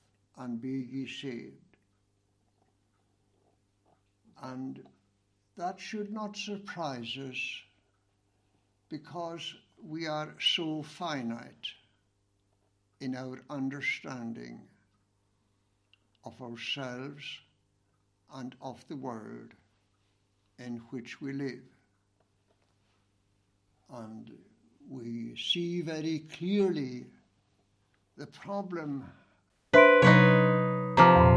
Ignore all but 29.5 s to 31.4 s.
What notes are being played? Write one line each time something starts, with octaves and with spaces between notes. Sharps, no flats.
D4 B4 C5 E5 C6 D7
C3 F#3 D#4 B4 C#5
C3 F3 A#5 D6 F6
E2 A#2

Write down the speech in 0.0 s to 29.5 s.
and be ye saved. And that should not surprise us because we are so finite in our understanding of ourselves and of the world in which we live. And we see very clearly the problem